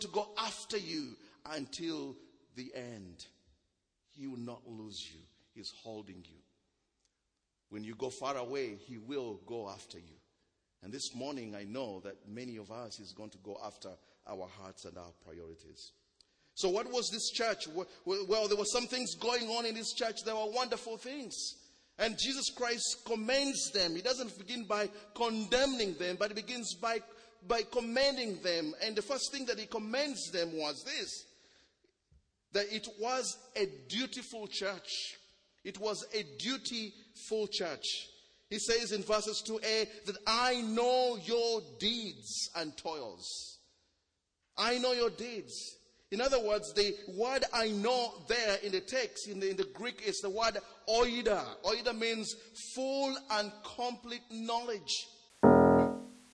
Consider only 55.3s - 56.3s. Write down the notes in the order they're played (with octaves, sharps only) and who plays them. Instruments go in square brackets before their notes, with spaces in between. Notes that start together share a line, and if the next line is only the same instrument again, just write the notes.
[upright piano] E1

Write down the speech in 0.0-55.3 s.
to go after you until the end. He will not lose you, He's holding you. When you go far away, He will go after you. And this morning, I know that many of us is going to go after our hearts and our priorities. So, what was this church? Well, there were some things going on in this church. There were wonderful things. And Jesus Christ commends them. He doesn't begin by condemning them, but he begins by by commending them. And the first thing that he commends them was this that it was a dutiful church. It was a dutiful church. He says in verses 2a that I know your deeds and toils. I know your deeds. In other words, the word I know there in the text, in the, in the Greek, is the word oida. Oida means full and complete knowledge.